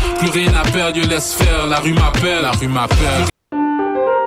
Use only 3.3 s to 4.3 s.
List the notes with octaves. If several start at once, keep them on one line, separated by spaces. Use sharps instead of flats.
D4
G4
C5
A#4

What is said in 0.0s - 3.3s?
Plus rien à perdre, yo laisse faire, la rue m'appelle, la rue m'appelle.